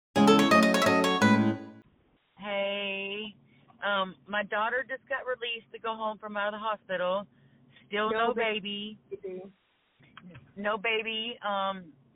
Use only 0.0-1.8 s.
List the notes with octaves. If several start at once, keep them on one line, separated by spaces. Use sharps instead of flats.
E2 C#3 G#3 C#4 G#4
A4
C#5
F#3 A3 C#4 D#5
D#5
C#5
E5
F#3 C#4 F#4 A4 D#5
C#5
A2 G#3 C#4 B4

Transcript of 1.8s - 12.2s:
Hey. Um, my daughter just got released to go home from out of the hospital. Still No no, ba- baby. No baby. Um